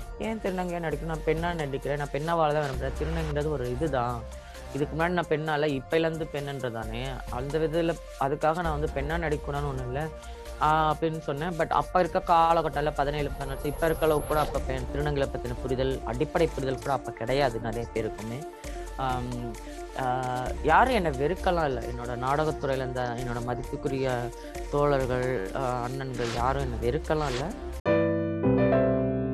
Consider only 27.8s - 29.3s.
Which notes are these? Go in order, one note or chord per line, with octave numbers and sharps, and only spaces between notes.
G2 E3 A3 E4 B4 D5
C2 B2 G3 C4 G4 B4
B4 D5
C5 E5